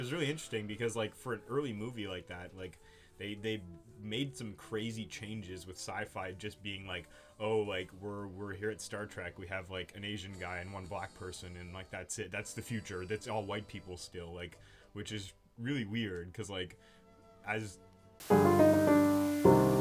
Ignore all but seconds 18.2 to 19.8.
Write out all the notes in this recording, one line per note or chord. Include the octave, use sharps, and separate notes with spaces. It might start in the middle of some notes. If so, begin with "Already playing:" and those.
G2 D3 G3 G#4
F4
D#4
D#4
D4
C2 C3 D#3 G3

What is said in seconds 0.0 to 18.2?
was really interesting because like for an early movie like that, like they they made some crazy changes with sci-fi just being like, oh, like we're we're here at Star Trek, we have like an Asian guy and one black person, and like that's it. That's the future. That's all white people still. Like, which is really weird because like as